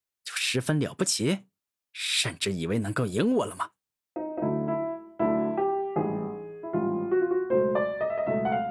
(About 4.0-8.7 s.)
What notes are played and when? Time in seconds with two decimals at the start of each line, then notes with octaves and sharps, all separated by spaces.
4.16 D#4
4.37 D#4
4.42 D2 D3 F#3 A3 E4
4.68 E4
5.19 D2 D3 F#3 A3 E4
5.57 G4
5.96 A1 G#2 E3 G3 G#4
6.63 E4
6.73 A1 G#2 E3 G3 F4
7.11 F#4
7.21 F4
7.31 F#4
7.50 C#2 B2 F#3 A3 C5
7.75 D5
8.01 D#5
8.10 E5
8.18 D#5
8.26 C#2 B2 F#3 A3 E5
8.45 F#5
8.52 F5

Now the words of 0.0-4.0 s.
就十分了不起，甚至以为能够赢我了吗？